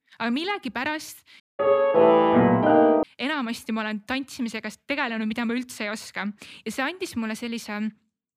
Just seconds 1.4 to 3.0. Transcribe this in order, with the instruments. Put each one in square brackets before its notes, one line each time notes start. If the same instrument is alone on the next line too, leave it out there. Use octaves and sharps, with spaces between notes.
[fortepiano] G#4 [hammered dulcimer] A4 [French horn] C#5
[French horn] E3 [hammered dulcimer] G3 A3 B4
[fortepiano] B1 A#2
[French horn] A#3 [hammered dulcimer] D#4 [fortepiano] G5 F#6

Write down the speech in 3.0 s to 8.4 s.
enamasti ma olen tantsimisega tegelenud, mida ma üldse ei oska ja see andis mulle sellise